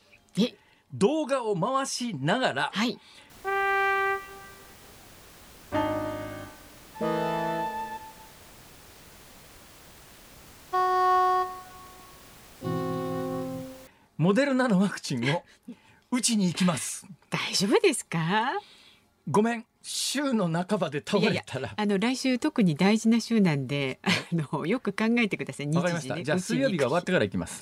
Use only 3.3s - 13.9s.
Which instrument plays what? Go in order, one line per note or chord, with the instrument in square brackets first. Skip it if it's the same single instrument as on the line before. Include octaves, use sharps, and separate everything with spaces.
[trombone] G4
[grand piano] G#1 D4 D#4 A5
[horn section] E3 [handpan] A3 A#4 D#5 [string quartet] A5
[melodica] F#4
[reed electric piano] G#2 B2 E3 [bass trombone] C4 [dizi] F#4